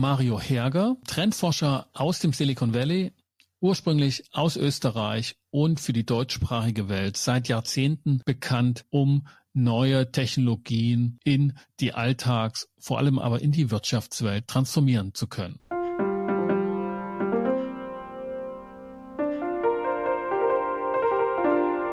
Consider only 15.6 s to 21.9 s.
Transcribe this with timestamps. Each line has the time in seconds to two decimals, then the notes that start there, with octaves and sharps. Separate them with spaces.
15.71 F4
15.99 G3
16.28 G3
16.38 F3
16.49 G3
17.20 G3
17.32 A#3
17.45 C4
19.19 D4
19.42 F4
19.63 A#4
19.84 C5
20.06 C5
20.31 G4
20.41 A#4
20.50 C5
20.94 C5
21.02 A#4
21.11 G4
21.19 A#4
21.38 F4
21.44 D4
21.51 F4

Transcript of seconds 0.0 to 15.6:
Mario Herger, Trendforscher aus dem Silicon Valley, ursprünglich aus Österreich und für die deutschsprachige Welt seit Jahrzehnten bekannt, um neue Technologien in die Alltags-, vor allem aber in die Wirtschaftswelt transformieren zu können.